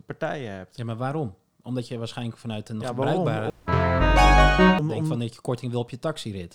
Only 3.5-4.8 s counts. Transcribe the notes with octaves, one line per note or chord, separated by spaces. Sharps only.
F2 C3 E4
G1 D#4
C#5 F#5 G#5
D#5 F#5 C#6
F#3 D#4